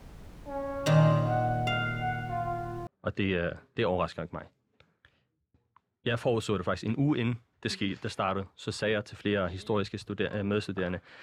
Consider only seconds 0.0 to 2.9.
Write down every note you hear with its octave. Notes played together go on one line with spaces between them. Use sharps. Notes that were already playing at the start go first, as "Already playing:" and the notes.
C#4
A#2 D#3
F#5
F5
F#5
F4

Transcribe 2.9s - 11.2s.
Og det, øh, det overrasker ikke mig. Jeg forudså det faktisk en uge inden det skete, der startede. Så sagde jeg til flere historiske studer- øh, medstuderende,